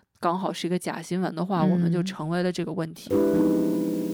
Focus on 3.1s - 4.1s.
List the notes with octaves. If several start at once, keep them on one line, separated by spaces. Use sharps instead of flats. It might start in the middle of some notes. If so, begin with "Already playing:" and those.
G#3 D4 E4 G4 B4
F3 F#3 G#3 B3 C4 D#4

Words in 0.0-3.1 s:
刚好是一个假新闻的话，我们就嗯成为了这个问题。